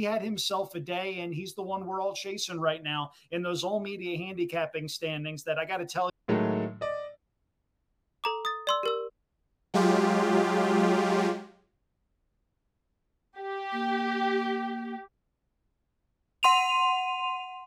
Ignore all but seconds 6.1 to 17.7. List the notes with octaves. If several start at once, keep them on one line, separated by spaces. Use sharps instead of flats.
A2 D#3 F#3 G#3 A3
D5 D#5
A4 A#5 D6
D#6 A6
D5 C6 E6
G4 A#4 E6
F#3 G#3 F4 G4
G4
A#3
F#5 C6 D#7 F7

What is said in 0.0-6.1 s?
had himself a day, and he's the one we're all chasing right now in those all media handicapping standings. That I got to tell